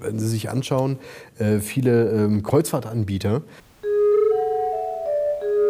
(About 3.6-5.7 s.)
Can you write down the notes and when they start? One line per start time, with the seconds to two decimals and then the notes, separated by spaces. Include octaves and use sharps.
3.83 G#4
4.12 A4
4.31 F#5
4.72 E5
5.06 D5
5.41 G#4